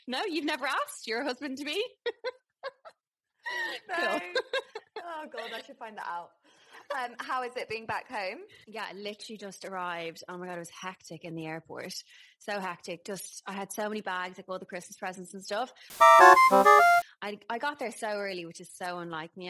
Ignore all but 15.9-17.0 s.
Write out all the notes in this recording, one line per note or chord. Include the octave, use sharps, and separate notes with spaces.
E5 A#5 D6
F4 F#4 C#5 A5
C6
G3 C4
G#4 D5
F5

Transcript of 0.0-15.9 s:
No, you've never asked your husband to be. no. oh God, I should find that out. Um, how is it being back home? Yeah, I literally just arrived. Oh my god, it was hectic in the airport. So hectic. Just I had so many bags, like all the Christmas presents and stuff.